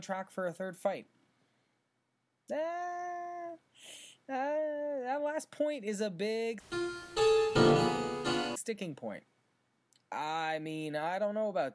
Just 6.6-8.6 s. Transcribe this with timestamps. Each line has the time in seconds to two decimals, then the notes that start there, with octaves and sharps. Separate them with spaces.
6.72 F4
7.17 G#4 A4 C#5 G#5 A5
7.55 D3 D#3 F3 G3 A#3 B3
7.75 B3 G#4
8.25 B3 C#4 D4 F4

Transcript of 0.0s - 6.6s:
track for a third fight. Uh, uh, that last point is a big